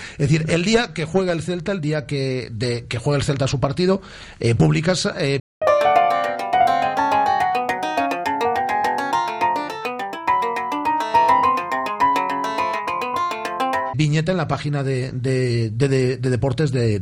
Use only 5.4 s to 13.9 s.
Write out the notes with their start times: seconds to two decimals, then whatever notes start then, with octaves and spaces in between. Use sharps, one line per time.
5.62 D#5
5.67 F4 D5
5.81 A3 F#5
5.96 F3 F5
6.10 C4
6.24 B2
6.39 G3
6.53 B2 F#5
6.60 F5
6.67 C4 F#5
6.82 G#3 G5
6.97 C#4 A5
7.11 G#3 G#5
7.26 F#4 G5
7.40 F#3 F#5
7.55 B3
7.69 F#3 F#5
7.83 D#4
7.97 C#4 F5
8.11 F3
8.26 C#3 A5
8.41 A#3 F#5
8.55 B2 G5
8.69 G#3 G#5
8.84 B2 A5
8.98 C#4
9.12 F4 A#5
9.28 A3
9.41 F3 A#5
9.56 D4
9.70 A4
9.85 B3
9.99 G3
10.13 E4
10.27 F#3 B5
10.42 A#3
10.56 F#3
10.72 D4
10.85 D#4 A#5
11.00 A3
11.14 E3 A#5
11.28 C4 B5
11.43 B3 C6
11.57 F3
11.72 C3
11.86 G#3
12.00 C#3 B5
12.16 F#3
12.30 C#3
12.44 A3
12.58 F3 B5
12.73 G#3
12.87 F3 C6
13.01 B3
13.14 F4 C6
13.31 A3
13.45 F3
13.60 C4
13.73 C3 B5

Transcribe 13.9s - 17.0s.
viñeta en la página de, de, de- de- de deportes de,